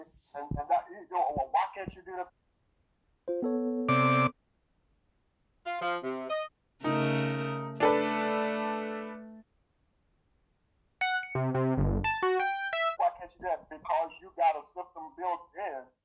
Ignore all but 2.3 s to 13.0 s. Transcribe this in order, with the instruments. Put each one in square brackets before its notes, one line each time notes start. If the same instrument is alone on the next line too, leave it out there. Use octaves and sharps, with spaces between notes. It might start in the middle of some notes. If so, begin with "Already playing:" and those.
[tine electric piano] F4 C5
B3 A4 C#5
[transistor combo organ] C3 D5 D6
[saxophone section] F4
F3
C3
D#5
[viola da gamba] C#3 A3 A#4 [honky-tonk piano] D#4
[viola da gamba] A3 [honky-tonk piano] D4 A4 B4
[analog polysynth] F#5
C#7
C3
C3
G1
A5
F#4
G5
E5